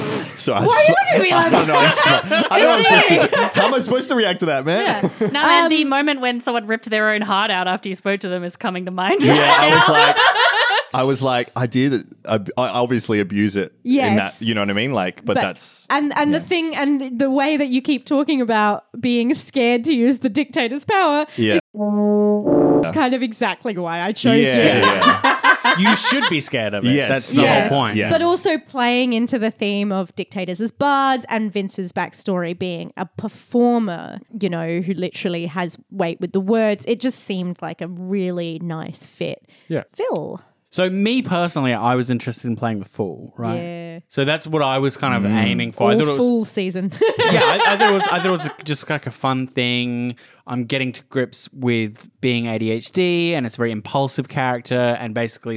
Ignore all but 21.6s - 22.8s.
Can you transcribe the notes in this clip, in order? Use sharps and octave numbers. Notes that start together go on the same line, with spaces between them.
G#3
F2 B2 D3 F3 C#4 D4